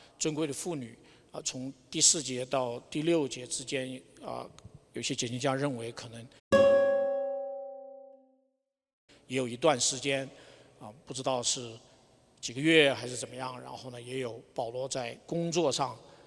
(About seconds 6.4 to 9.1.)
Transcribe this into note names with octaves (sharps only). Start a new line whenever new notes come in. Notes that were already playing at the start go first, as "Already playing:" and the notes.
C4 C#5